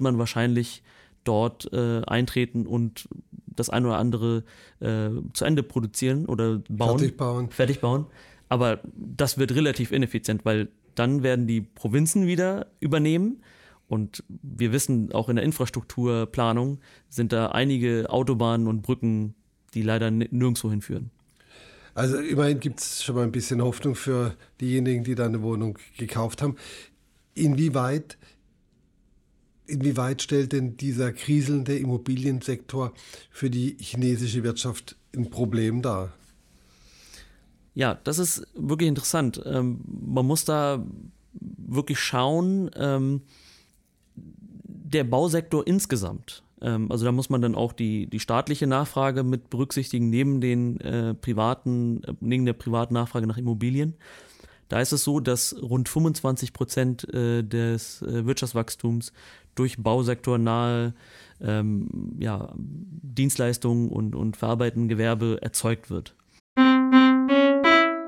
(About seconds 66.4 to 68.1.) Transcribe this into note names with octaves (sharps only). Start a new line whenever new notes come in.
C4
C4
C#4
E4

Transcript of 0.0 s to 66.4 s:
man wahrscheinlich dort äh, eintreten und das ein oder andere äh, zu Ende produzieren oder bauen. Fertig bauen. Fertig bauen. Aber das wird relativ ineffizient, weil dann werden die Provinzen wieder übernehmen. Und wir wissen, auch in der Infrastrukturplanung sind da einige Autobahnen und Brücken, die leider nirgendwo hinführen. Also immerhin gibt es schon mal ein bisschen Hoffnung für diejenigen, die da eine Wohnung gekauft haben. Inwieweit, inwieweit stellt denn dieser kriselnde Immobiliensektor für die chinesische Wirtschaft ein Problem dar? Ja, das ist wirklich interessant. Ähm, man muss da wirklich schauen, ähm, der Bausektor insgesamt also da muss man dann auch die, die staatliche Nachfrage mit berücksichtigen, neben den äh, privaten, äh, neben der privaten Nachfrage nach Immobilien. Da ist es so, dass rund 25 Prozent äh, des äh, Wirtschaftswachstums durch bausektornahe ähm, ja, Dienstleistungen und, und verarbeitenden Gewerbe erzeugt wird.